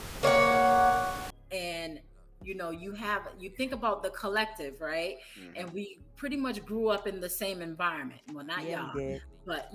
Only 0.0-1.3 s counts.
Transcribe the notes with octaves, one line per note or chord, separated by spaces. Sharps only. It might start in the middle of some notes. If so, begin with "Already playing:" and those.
A#3 C#5 F5 F#5